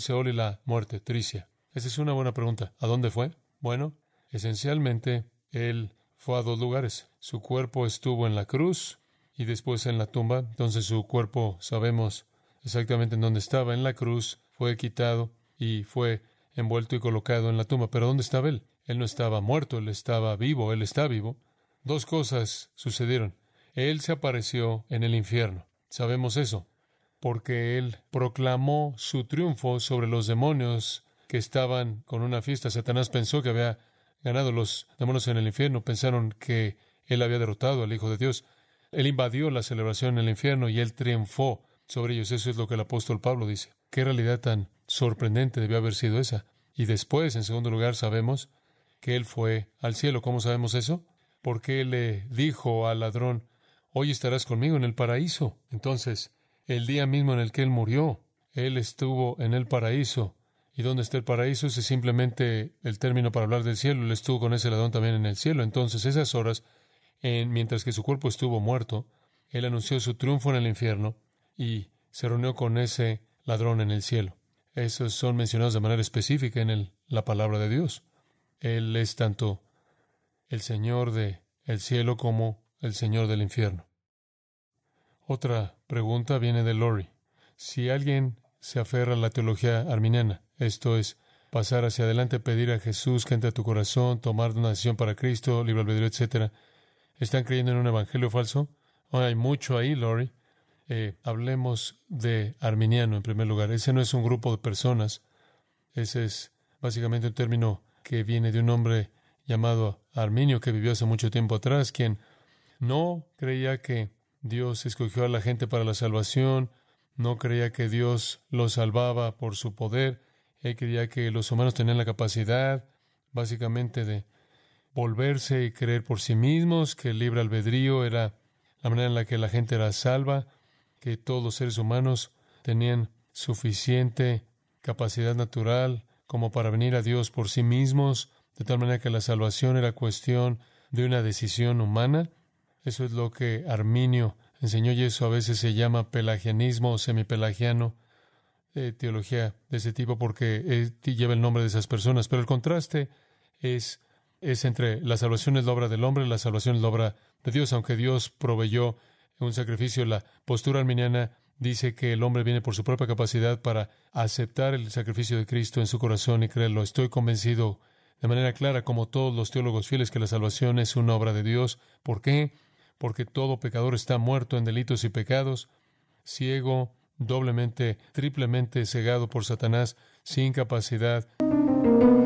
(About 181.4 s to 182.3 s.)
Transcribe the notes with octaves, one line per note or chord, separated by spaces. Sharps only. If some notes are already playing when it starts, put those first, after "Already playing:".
Already playing: C3 D#4
D4
C4
A#3
B3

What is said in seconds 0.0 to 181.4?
Seol y la muerte, Tricia. Esa es una buena pregunta. ¿A dónde fue? Bueno, esencialmente, Él fue a dos lugares. Su cuerpo estuvo en la cruz y después en la tumba. Entonces su cuerpo sabemos exactamente en dónde estaba. En la cruz fue quitado y fue envuelto y colocado en la tumba. Pero ¿dónde estaba él? Él no estaba muerto, él estaba vivo, él está vivo. Dos cosas sucedieron. Él se apareció en el infierno. Sabemos eso, porque él proclamó su triunfo sobre los demonios que estaban con una fiesta. Satanás pensó que había ganado los demonios en el infierno, pensaron que él había derrotado al Hijo de Dios. Él invadió la celebración en el infierno y él triunfó sobre ellos. Eso es lo que el apóstol Pablo dice. Qué realidad tan sorprendente debió haber sido esa. Y después, en segundo lugar, sabemos que él fue al cielo. ¿Cómo sabemos eso? Porque él le dijo al ladrón, hoy estarás conmigo en el paraíso. Entonces, el día mismo en el que él murió, él estuvo en el paraíso. ¿Y dónde está el paraíso? Es simplemente el término para hablar del cielo. Él estuvo con ese ladrón también en el cielo. Entonces, esas horas, en, mientras que su cuerpo estuvo muerto, él anunció su triunfo en el infierno y se reunió con ese ladrón en el cielo. Esos son mencionados de manera específica en la palabra de Dios. Él es tanto el Señor de el cielo como el Señor del infierno. Otra pregunta viene de Lori. Si alguien se aferra a la teología arminiana, esto es, pasar hacia adelante, pedir a Jesús que entre a tu corazón, tomar una decisión para Cristo, libre albedrío, etc., ¿están creyendo en un evangelio falso? hay mucho ahí, Lori. Eh, hablemos de arminiano en primer lugar. Ese no es un grupo de personas. Ese es básicamente un término que viene de un hombre llamado Arminio que vivió hace mucho tiempo atrás, quien no creía que Dios escogió a la gente para la salvación, no creía que Dios los salvaba por su poder, él creía que los humanos tenían la capacidad básicamente de volverse y creer por sí mismos, que el libre albedrío era la manera en la que la gente era salva, que todos los seres humanos tenían suficiente capacidad natural como para venir a Dios por sí mismos, de tal manera que la salvación era cuestión de una decisión humana. Eso es lo que Arminio enseñó y eso a veces se llama pelagianismo o semipelagiano, eh, teología de ese tipo porque lleva el nombre de esas personas. Pero el contraste es, es entre la salvación es la obra del hombre la salvación es la obra de Dios, aunque Dios proveyó un sacrificio. La postura arminiana dice que el hombre viene por su propia capacidad para aceptar el sacrificio de Cristo en su corazón y creerlo. Estoy convencido de manera clara, como todos los teólogos fieles, que la salvación es una obra de Dios. ¿Por qué? Porque todo pecador está muerto en delitos y pecados, ciego, doblemente, triplemente cegado por Satanás, sin capacidad,